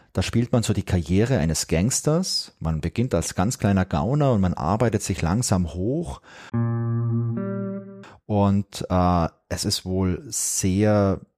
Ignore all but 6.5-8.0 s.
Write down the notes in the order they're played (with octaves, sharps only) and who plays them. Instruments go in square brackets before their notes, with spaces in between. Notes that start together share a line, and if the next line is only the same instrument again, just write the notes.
[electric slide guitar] A#2
G3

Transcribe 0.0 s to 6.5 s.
da spielt man so die Karriere eines Gangsters. Man beginnt als ganz kleiner Gauner und man arbeitet sich langsam hoch.